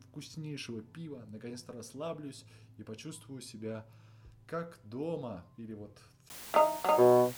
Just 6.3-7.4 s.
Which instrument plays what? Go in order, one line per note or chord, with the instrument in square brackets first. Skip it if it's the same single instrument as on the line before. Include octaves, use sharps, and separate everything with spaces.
[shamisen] E3 D#4
F#3 D#4
[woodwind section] B2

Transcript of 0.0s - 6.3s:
вкуснейшего пива, наконец-то расслаблюсь и почувствую себя как дома, или вот в